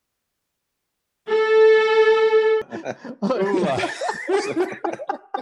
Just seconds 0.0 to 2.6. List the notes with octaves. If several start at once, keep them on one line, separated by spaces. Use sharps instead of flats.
A4